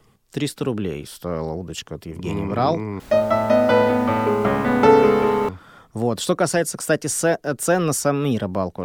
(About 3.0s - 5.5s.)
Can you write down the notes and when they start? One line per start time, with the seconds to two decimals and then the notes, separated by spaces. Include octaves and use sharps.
3.11 A2 D#5
3.30 A2 E5
3.50 B3 D#5
3.69 A2 B4
3.89 B3
4.07 A2
4.26 G#3
4.45 C#2
4.65 B3
4.83 C#3 A4
5.03 G#3
5.22 G#3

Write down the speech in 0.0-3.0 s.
300 рублей стоила удочка от Евгения mm-hmm.